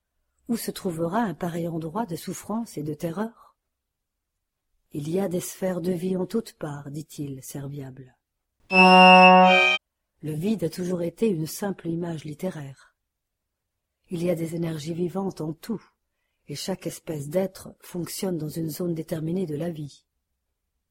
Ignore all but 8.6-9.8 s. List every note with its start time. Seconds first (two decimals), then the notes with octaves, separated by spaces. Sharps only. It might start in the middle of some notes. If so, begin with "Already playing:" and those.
8.73 F#3 E7 F7
9.43 D#5 G5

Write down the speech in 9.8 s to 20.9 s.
Le vide a toujours été une simple image littéraire. Il y a des énergies vivantes en tout, et chaque espèce d'être fonctionne dans une zone déterminée de la vie.